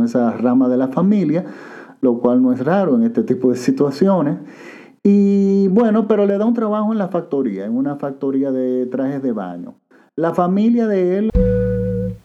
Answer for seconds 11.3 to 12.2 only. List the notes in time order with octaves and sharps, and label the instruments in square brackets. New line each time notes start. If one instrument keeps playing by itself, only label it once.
[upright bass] A1 F#3 [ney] B4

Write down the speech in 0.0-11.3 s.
esa rama de la familia, lo cual no es raro en este tipo de situaciones. Y bueno, pero le da un trabajo en la factoría, en una factoría de trajes de baño. La familia de él